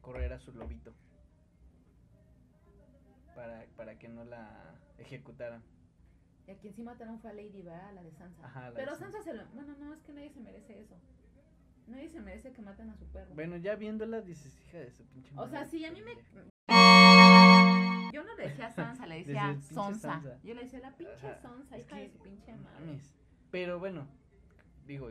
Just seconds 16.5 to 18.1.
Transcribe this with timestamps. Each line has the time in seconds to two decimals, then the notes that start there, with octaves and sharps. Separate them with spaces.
16.71 F#3 A#3 C#6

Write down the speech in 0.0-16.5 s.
correr a su lobito. Para, para que no la ejecutaran. Y a quien sí mataron fue a Lady, ¿verdad? La de Sansa. Ajá, la de Pero Sansa. Sansa se lo... Bueno, no, es que nadie se merece eso. Nadie se merece que maten a su perro. Bueno, ya viéndola dices, hija de su pinche o sea, madre, sí, a mí me... pendeja".